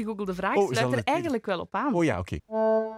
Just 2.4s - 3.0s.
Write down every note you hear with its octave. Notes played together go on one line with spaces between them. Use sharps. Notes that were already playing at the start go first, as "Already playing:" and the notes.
A3